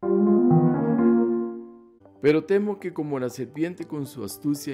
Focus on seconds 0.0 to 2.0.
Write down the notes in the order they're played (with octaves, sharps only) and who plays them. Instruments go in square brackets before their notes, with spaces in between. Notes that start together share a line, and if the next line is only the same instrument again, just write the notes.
[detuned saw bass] G3 [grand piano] F4
[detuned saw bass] G#3
[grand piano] F4
[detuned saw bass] B3
[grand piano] D#3
[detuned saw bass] B3
[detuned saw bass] A#3 [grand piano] C#4
[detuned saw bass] A#3 [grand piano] F4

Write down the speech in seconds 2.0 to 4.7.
Pero temo que como la serpiente con su astucia